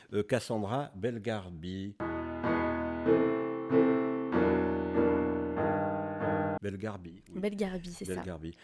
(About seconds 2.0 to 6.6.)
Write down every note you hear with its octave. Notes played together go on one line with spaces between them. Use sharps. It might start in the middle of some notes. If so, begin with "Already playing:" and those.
Already playing: E2 B2 G#3 B3
E2 B2 G#3 B3
C3 E3 A3 C4
C3 E3 A3 C4
E2 B2 F#3 A#3 D4
E2 B2 F#3 A#3 D4
G2 D#3 G#3
G2 D#3 G#3